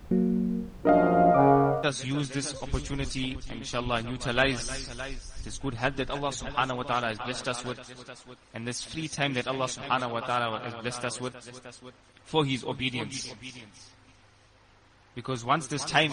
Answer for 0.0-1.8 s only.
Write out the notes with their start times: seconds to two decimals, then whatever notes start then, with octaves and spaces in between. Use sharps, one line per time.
0.11 F#3 A#3
0.85 A#1 F#2 F3 D4 A#4 D#5 F5
1.34 C#3 F#5 D6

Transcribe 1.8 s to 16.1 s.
us use this opportunity, inshallah, and utilize this good health that Allah subhanahu wa ta'ala has blessed us with, and this free time that Allah subhanahu wa ta'ala has blessed us with, for His obedience. Because once this time